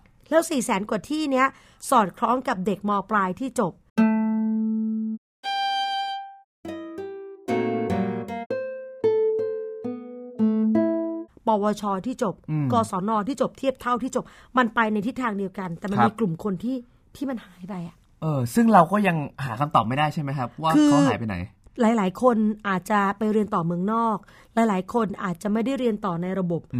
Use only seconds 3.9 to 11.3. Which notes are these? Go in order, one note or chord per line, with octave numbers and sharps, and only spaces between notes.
A3
G5
E4 D#5
G4
A#2 A3 A#3 C4 D#4 F#4
A#2 F#3 G3 A#3
A#3
C5
A4
C5
B3
A3
E4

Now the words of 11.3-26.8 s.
ปวชที่จบกศนที่จบเทียบเท่าที่จบมันไปในทิศทางเดียวกัน แต่มันครับมีกลุ่มคนที่ที่มันหายไปอะ เออซึ่งเราก็ยังหาคำตอบไม่ได้ใช่ไหมครับ ว่าคือเขาหายไปไหนหลาย ๆ คนอาจจะไปเรียนต่อเมืองนอกหลาย ๆ คนอาจจะไม่ได้เรียนต่อในระบบ